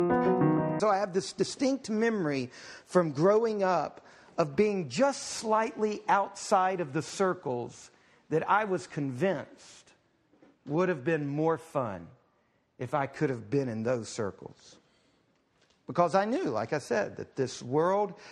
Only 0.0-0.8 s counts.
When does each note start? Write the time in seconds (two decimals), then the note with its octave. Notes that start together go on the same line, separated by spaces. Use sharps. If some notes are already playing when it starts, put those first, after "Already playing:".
Already playing: F3
0.10 B3
0.26 F#3
0.41 D#3
0.57 D#4